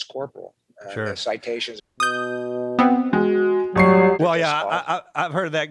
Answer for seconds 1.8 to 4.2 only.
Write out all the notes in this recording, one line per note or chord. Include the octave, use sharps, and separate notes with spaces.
B2 D#6 G6
B3 C4
G#3 F#4
A1 F#3 G3 C#6 C7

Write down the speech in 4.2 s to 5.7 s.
Well, just yeah. I, I, I've heard of that